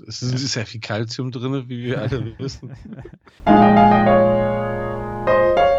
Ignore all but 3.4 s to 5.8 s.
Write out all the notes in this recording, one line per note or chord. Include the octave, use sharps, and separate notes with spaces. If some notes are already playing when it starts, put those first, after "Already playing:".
A#2 F3 G#3 D#4 F5 G#5
F5
D#5 G5
F5 G#5
D#5 G5
C#5 F5
C5 D#5
C#5 F5